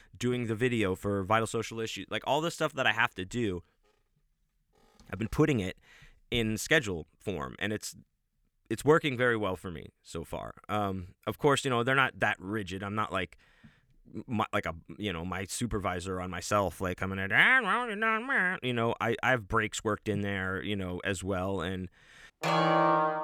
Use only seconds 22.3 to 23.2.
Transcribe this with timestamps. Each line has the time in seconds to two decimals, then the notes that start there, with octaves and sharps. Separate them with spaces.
22.43 D#3 E3 C#5 D5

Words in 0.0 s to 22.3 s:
doing the video for vital social issues, like all the stuff that I have to do. I've been putting it in schedule form, and it's it's working very well for me so far. Um, of course, you know they're not that rigid. I'm not like my, like a you know my supervisor on myself like coming in you know I, I have breaks worked in there you know as well and